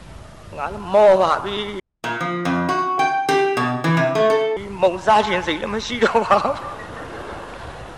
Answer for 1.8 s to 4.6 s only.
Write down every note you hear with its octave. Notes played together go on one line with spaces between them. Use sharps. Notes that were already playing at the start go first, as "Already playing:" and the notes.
A#2
F3
F2
F#4
G5
G4
B2
E3
C3
A3
A4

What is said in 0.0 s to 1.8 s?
ငါလည်းမောပါပြီ